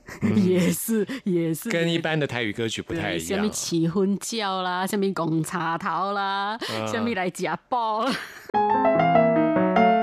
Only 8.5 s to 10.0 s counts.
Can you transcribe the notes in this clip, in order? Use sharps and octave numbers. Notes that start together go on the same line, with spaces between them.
G#3 G#5
C4 A5
E5
E3 F5
A#3 E5
D#4
F#3
A3 F5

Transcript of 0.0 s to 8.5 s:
也是 也是。嗯跟一般的台语歌曲不太一样。什么。起婚叫啦，下面拱茶桃啦，嗯什么来夹爆，